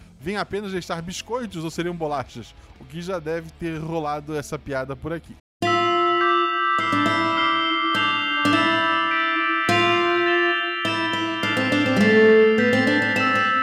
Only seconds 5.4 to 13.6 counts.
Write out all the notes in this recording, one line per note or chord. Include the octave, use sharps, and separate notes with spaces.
F4 E6 B6 F7
D6 G6 B6
E4 D6 F6 C7 G7
D4
E4
D6 F6 C7 G7
D4 D6 G6 C7 F7
D4
E4 E6 A6 E7
G6 B6 D7
F4 G6 B6 F7
A6 E7 G7
E4 A6 E7 G7
E4
D4 F6 C7 F7
C4
D4
C4
G3
A3 A6 C7 F7
B3 G6 B6 F7
C4
D4
D4
C4 E6 A6 E7
C4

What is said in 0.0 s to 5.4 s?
Vem apenas deixar biscoitos ou seriam bolachas? O que já deve ter rolado essa piada por aqui.